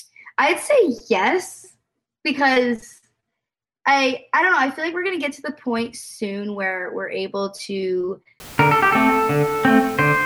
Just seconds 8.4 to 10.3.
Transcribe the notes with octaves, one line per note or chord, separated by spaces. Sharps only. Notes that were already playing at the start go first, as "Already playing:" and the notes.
D3 A#4
A4
G4
A3 C4 A4
D3
A3 C4
D3 C5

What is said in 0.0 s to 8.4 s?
I'd say yes because I I don't know. I feel like we're gonna get to the point soon where we're able to